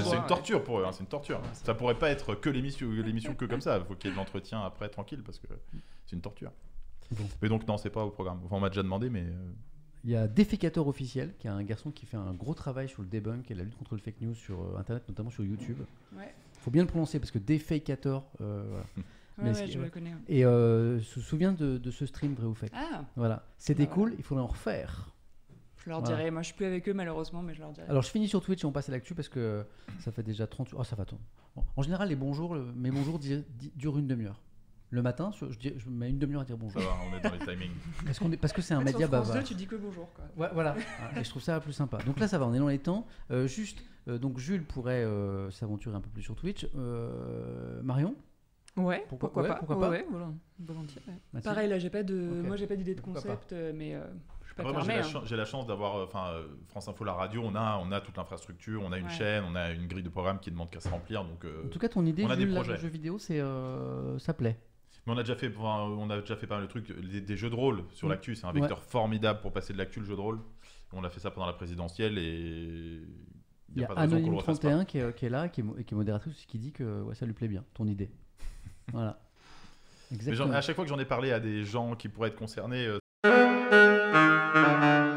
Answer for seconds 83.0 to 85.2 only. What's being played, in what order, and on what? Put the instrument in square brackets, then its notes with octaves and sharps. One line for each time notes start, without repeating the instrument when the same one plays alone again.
[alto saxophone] G#3
B3
G#3
D#3
D#3
D3
D3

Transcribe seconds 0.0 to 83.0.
c'est une torture pour eux, hein, c'est une torture. Ça pourrait pas être que l'émission, l'émission que comme ça. Il faut qu'il y ait de l'entretien après tranquille parce que c'est une torture. Bon. Mais donc non, c'est pas au programme. Enfin, on m'a déjà demandé, mais euh, Il y a Défécateur officiel, qui est un garçon qui fait un gros travail sur le debunk et la lutte contre le fake news sur euh, Internet, notamment sur YouTube. Ouais, Faut bien le prononcer parce que Défécateur. euh, voilà. ouais, ouais, je le connais. Et euh, se souvient de, de ce stream vrai ou fake. Ah, Voilà, c'était Bah ouais. cool. Il faudrait en refaire. je leur Voilà. dirai. Moi, je suis plus avec eux malheureusement, mais je leur dirai. Alors je finis sur Twitch et on passe à l'actu parce que ça fait déjà 30 Oh ça va ton. Bon, En général les bonjours, le- mes bonjours durent une demi-heure. Le matin, sur- je, dis- je mets une demi-heure à dire ça bonjour. va, on est dans les timings. Parce, qu'on est, parce que c'est un En fait, média bavard. 2, tu dis que bonjour, quoi. Ouais, voilà, Ah, et je trouve ça plus sympa. Donc là ça va, on est dans les temps. Euh, juste, euh, donc Jules pourrait euh, s'aventurer un peu plus sur Twitch. Euh, Marion Ouais, Pourquoi- pourquoi, ouais, pas pourquoi Ouais, pas ouais, volon- volontiers. Pareil, là, j'ai pas de, moi, j'ai pas d'idée de concept, mais euh, je suis pas Après, moi, j'ai fermée. la, hein. j'ai la chance d'avoir, enfin, euh, France Info, la radio, on a, on a toute l'infrastructure, on a une Ouais. chaîne, on a une grille de programme qui demande qu'à se remplir, donc. euh, En tout cas, ton idée, on a des là, projets. le jeu vidéo, c'est euh, ça plaît. Mais on a déjà fait, on a déjà fait pas mal de trucs, des, des jeux de rôle sur Mm. l'actu. C'est un vecteur formidable pour passer de l'actu le jeu de rôle. On a fait ça pendant la présidentielle et Il y a qu'on le Anonyme refasse pas. 31 qui est, qui est là, qui est, qui est modératrice, qui dit que ouais, ça lui plaît bien, ton idée. voilà. Mais Exactement. à chaque fois que j'en ai parlé à des gens qui pourraient être concernés, euh,